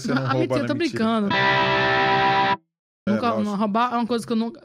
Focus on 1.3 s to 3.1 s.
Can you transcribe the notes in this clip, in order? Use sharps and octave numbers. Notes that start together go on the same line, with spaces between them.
G3 E4